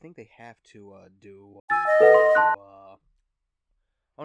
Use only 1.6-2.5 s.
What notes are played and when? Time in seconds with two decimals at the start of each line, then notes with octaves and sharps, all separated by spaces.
1.70 G#5 E6 A6
1.87 D#5
2.00 A4 B4 F#5
2.14 C6
2.35 A5 C6 F#6